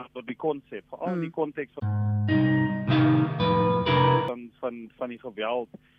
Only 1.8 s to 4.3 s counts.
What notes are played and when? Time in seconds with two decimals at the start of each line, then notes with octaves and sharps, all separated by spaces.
1.82 G#2
2.28 C2 F#2 D#4
2.88 A2 C3 D#3 D#4 E5 F5
3.39 F2 A2 B4
3.86 C3 D4 E4 A#4 B4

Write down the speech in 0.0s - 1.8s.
oor die konsep, veral in die konteks hmm.